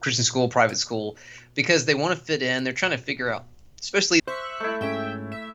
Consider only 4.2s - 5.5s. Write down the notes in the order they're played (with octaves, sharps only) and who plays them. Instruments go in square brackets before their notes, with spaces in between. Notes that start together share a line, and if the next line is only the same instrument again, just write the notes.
[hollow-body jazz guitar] C5 [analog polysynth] E5 C#6 F#6
[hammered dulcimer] A3 E4
[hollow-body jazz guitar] G#2 C#4 [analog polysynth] E5 G5
[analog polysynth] E5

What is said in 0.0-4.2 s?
Christian school, private school, because they want to fit in. They're trying to figure out, especially